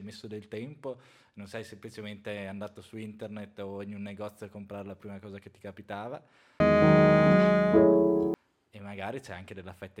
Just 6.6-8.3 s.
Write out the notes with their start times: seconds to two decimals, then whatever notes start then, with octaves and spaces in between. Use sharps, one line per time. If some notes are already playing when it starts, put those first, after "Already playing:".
Already playing: E2 D#3 F#3 G#3
6.82 D#3 F#3
7.27 F#3
7.72 A3 E4 G#4 C#5